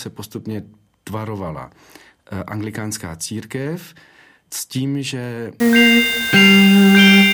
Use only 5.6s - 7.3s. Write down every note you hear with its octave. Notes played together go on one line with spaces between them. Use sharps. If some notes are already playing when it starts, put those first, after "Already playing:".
Already playing: A#3
G6 C7 F7
G3 G6 C7 F7
G6 D7 G7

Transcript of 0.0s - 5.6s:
se postupně tvarovala eh, anglikánská církev, s tím, že